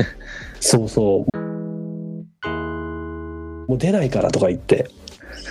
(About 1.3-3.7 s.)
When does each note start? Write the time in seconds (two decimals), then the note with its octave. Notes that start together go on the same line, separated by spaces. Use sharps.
1.34 E3 G#3
2.43 D#2 E4 G#4 C6 F#6